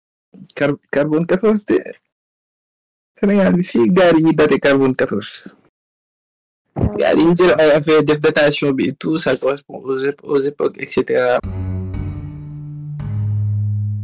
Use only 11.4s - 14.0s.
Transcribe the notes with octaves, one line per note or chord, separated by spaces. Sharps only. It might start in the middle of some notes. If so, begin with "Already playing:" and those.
F#2
D3
G#2